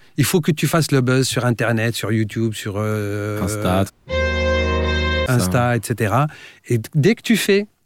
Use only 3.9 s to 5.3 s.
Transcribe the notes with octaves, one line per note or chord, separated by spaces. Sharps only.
D#2 D#3 F#3 C5
C5